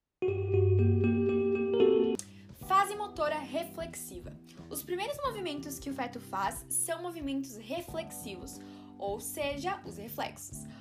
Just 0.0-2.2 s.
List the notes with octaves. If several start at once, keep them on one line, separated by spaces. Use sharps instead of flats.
F#4
G2 G4
G2 F#4
A#3 G4
A#3 G4
A#3 G4
A#3 G4
A#4
C4 F#4 A4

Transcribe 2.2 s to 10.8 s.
Fase motora reflexiva. Os primeiros movimentos que o feto faz são movimentos reflexivos, ou seja, os reflexos.